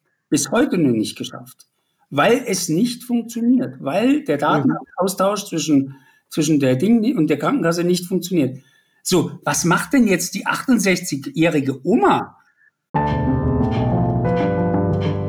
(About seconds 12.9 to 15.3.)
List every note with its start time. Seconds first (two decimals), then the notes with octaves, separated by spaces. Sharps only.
12.94 D2 A5
13.11 E1
13.27 C3
13.43 E1
13.60 A2
13.77 B1
13.92 F3
14.08 F3
14.25 F3 B4
14.40 G2
14.57 F3
14.74 G2
14.89 D3
15.05 D3